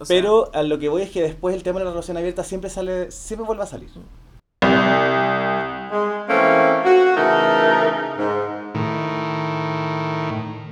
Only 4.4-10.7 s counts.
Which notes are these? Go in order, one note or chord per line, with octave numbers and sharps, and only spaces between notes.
C2
G#3
E3 A3 A#3 C4 C#4
F#4
C#3 E3 A3 D#4 A#4
G#2
A2 D#3